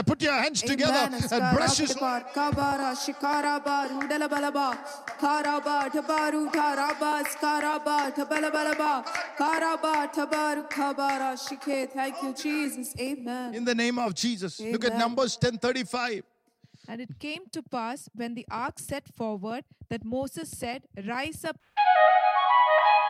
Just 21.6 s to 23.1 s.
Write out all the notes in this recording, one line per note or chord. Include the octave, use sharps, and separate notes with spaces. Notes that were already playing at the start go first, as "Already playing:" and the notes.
G#5
F#5
D#5
F#5
G#5
C#6
B5
D#5
B5
G#5